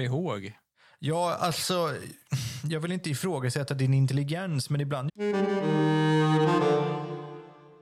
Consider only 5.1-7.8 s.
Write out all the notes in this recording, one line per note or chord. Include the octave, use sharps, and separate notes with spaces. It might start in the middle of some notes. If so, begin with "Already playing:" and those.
G#3
G3
G#3
G3
D#3
D#3
F3
D3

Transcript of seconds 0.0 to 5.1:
ihåg? Ja, alltså, jag vill inte ifrågasätta din intelligens, men ibland